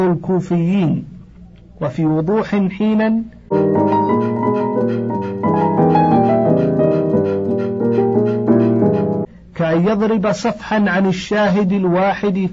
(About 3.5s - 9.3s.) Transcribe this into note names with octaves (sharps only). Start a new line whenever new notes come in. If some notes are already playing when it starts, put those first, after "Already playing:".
Already playing: G2 D#3 G3 A#5
G#2 G3 A#5
A#5
A#2 G#3 B5
A#5
B2 G#3 B5
A#5
A#2 G3 B4
G2 G3 A#5
G2 E3 G#3 B5
G#5
A#5
E2 D#3 G#3 G5
G#5
A#2 G3 G5
E5
E2 C#3 G3 D#5
E2 D#3 G3 D#5
G2 G3 B4
A#2 G3
A#2 G3 A#4
G4
A#2 G#3
A#2 G3 E4
G2 E3 G#3